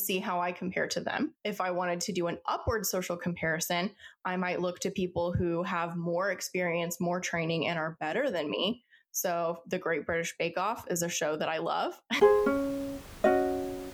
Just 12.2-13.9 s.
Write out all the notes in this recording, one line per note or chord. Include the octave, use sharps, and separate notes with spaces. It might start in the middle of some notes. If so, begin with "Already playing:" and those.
G#4 C5
C#4
C#4 F#4 D#5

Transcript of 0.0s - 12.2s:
see how I compare to them. If I wanted to do an upward social comparison, I might look to people who have more experience, more training, and are better than me So, The Great British Bake Off is a show that I love.